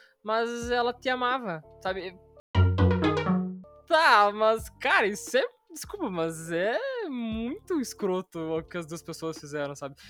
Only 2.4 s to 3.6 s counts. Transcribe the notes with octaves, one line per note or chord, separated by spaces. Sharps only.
F#2 A#4
F#2 B4
A#4
D#3 G#4
A#4
F#3